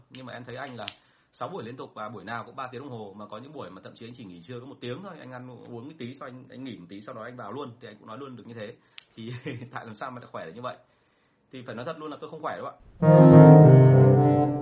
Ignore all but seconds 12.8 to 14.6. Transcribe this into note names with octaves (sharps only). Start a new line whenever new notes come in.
D#3 F3
C4
D3 D#3
G2
G2 C3
G2
D3
D3
G2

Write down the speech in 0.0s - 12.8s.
Nhưng mà em thấy anh là 6 buổi liên tục và buổi nào cũng 3 tiếng đồng hồ. Mà có những buổi mà thậm chí anh chỉ nghỉ trưa có một tiếng thôi. Anh ăn uống cái tí, sau anh anh nghỉ một tí, sau đó anh vào luôn. Thì anh cũng nói luôn được như thế. Thì tại làm sao mà lại khỏe được như vậy? Thì phải nói thật luôn là tôi không khỏe đâu ạ.